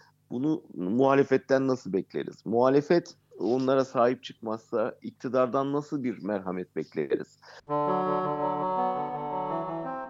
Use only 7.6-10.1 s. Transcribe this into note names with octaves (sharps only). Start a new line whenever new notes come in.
D3
F#3
D3
D3
F#3
F#3
B3
D3
D3
F#3
E3
E3
C4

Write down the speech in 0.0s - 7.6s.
bunu muhalefetten nasıl bekleriz? Muhalefet onlara sahip çıkmazsa iktidardan nasıl bir merhamet bekleriz?